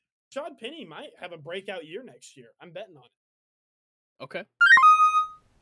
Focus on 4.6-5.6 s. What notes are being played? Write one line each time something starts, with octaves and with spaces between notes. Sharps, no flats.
F6
G6
A#6
C6
D#6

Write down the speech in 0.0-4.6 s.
Rashaad Penny might have a breakout year next year. I'm betting on it. Okay.